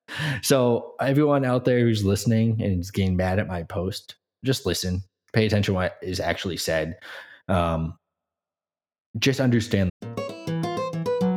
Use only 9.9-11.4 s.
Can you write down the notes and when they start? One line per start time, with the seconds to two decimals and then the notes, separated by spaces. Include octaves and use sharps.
10.02 A#2
10.17 C#5
10.29 E4
10.47 E3
10.63 F4
10.77 C5
10.93 E3
11.06 B4
11.21 F#3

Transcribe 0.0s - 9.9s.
so everyone out there who's listening and is getting mad at my post, just listen. Pay attention to what is actually said. Um, just understand